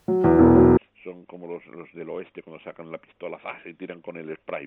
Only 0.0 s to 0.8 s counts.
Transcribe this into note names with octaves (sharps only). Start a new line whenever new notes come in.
F#3
E2
E1
F#3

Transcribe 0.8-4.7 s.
son como los, los del oeste cuando sacan la pistola y tiran con el spray,